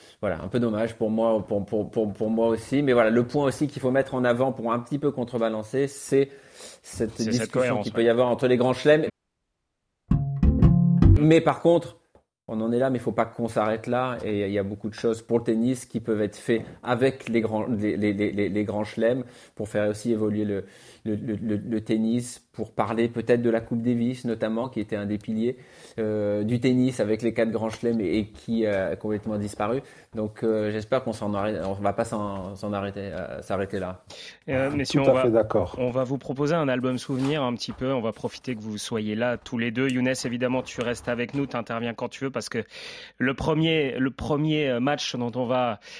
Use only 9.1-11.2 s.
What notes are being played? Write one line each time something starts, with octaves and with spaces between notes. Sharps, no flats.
C#3
D2 C4
C#3 F3
F#1 E4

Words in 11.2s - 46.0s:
Mmh. Mais par contre on en est là, mais il faut pas qu'on s'arrête là. Et il y a beaucoup de choses pour le tennis qui peuvent être faites avec les grands, les, les, les, les grands chelems pour faire aussi évoluer le, le, le, le tennis, pour parler peut-être de la Coupe Davis notamment, qui était un des piliers euh, du tennis avec les quatre grands chelems et, et, qui a complètement disparu. Donc euh, j'espère qu'on s'en arrête, on va pas s'en arrêter, euh, s'arrêter là. Euh, messieurs, Tout à on fait va, d'accord. on va vous proposer un album souvenir un petit peu. On va profiter que vous soyez là tous les deux. Younes, évidemment, tu restes avec nous, tu interviens quand tu veux parce que le premier, le premier match dont on va